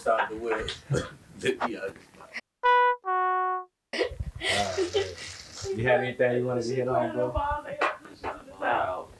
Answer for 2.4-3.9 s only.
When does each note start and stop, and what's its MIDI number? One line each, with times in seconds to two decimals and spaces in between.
2.64 2.91 71
3.07 3.61 66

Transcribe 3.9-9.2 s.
Uh, you have anything you wanted to hit on, Cradling them bro?